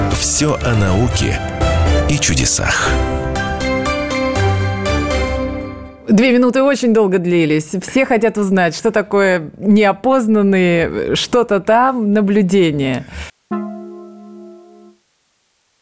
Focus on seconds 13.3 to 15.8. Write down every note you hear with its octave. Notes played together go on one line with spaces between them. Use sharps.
G#3 F4 E5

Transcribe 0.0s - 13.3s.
Все о науке и чудесах. Две минуты очень долго длились. Все хотят узнать, что такое неопознанные, что-то там, наблюдение.